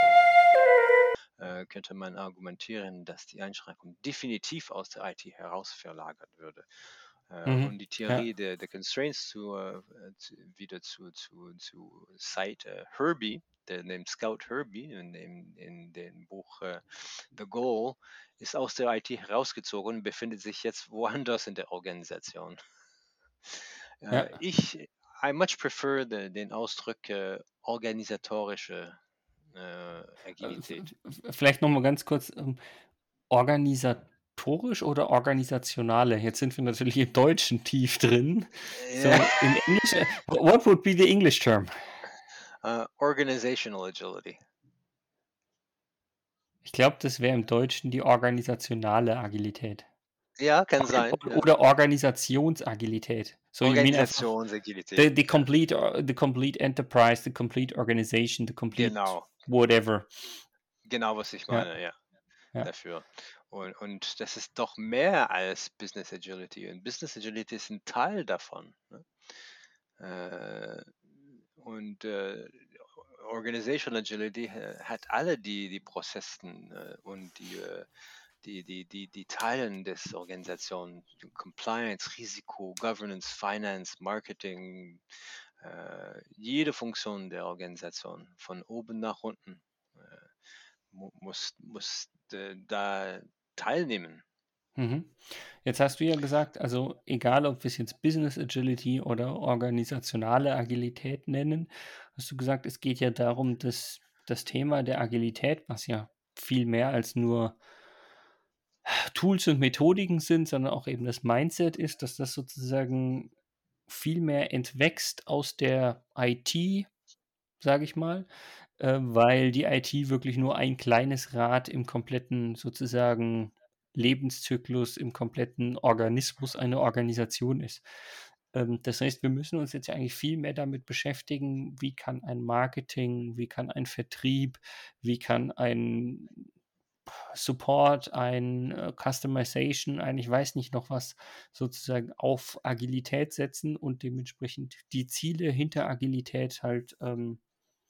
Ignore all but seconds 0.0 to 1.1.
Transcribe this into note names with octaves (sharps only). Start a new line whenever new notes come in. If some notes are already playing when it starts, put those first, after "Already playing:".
Already playing: F5
C5
B4
A#4
B4